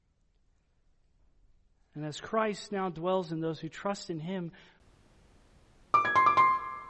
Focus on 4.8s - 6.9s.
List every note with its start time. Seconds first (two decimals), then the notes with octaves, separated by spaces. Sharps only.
5.94 D6
6.05 G#6
6.16 C6
6.26 D6
6.37 C6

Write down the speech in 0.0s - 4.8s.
And as Christ now dwells in those who trust in Him,